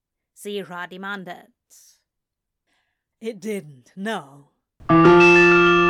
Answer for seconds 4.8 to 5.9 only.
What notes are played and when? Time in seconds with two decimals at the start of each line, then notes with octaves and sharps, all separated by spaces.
4.89 E3 D6
5.04 F3 F6
5.20 E7
5.36 A6
5.51 F6
5.67 G7